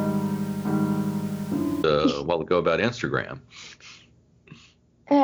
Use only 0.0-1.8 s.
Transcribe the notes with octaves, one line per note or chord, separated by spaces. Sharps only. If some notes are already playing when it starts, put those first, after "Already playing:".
Already playing: G#2 D#3 G3 D#4
G#2 D#3 G3
F#2 D3 F3 E4